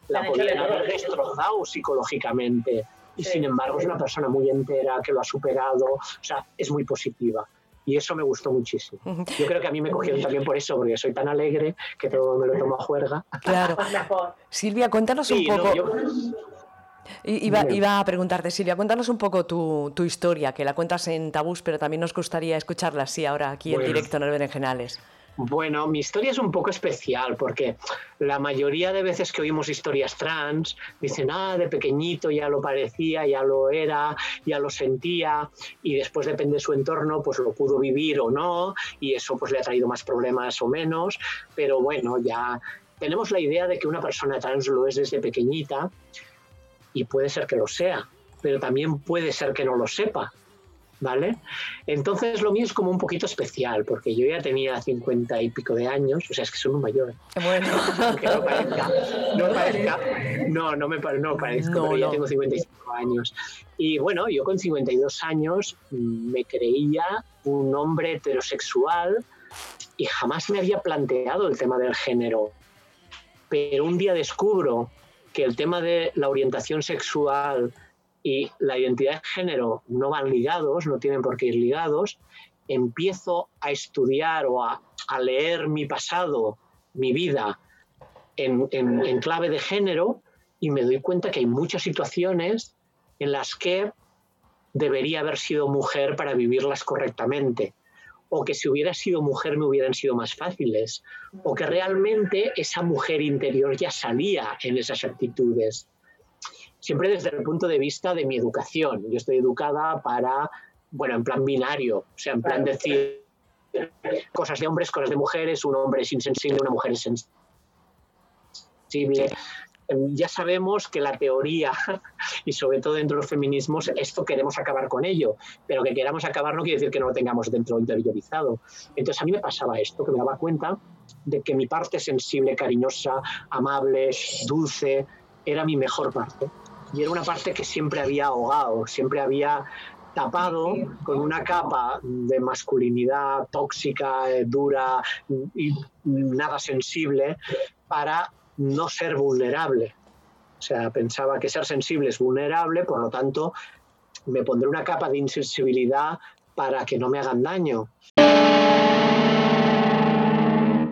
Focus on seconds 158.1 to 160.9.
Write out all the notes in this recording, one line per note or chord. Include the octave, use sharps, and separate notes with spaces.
D#2 G#3 A3 D4 D5 G#5